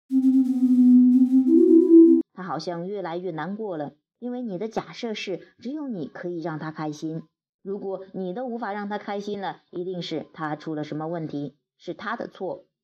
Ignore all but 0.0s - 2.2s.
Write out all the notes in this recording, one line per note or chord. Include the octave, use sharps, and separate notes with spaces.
C4
C4
C4
B3
C4
B3
C4
E4
F#4
E4
E4
C4